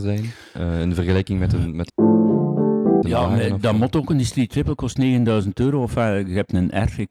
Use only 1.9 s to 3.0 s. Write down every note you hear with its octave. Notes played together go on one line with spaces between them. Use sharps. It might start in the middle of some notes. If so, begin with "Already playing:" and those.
A2 F3 A3 D4
D3 F3 G#3
A3 D4 G4
E3 G3 B3 E4 G4